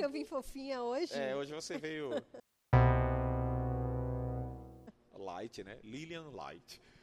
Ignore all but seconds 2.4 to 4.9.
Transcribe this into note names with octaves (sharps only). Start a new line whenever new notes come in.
C2 B2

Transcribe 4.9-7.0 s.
light, né? Lilian Light.